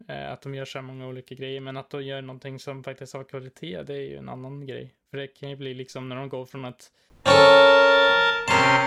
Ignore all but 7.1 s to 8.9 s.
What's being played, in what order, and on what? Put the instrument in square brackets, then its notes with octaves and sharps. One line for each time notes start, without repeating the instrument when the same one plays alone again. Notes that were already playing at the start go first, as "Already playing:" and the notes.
[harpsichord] C4 C#4 A4 [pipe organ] A#4 A5
[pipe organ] C3 C#4 C6 [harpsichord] A#4 A5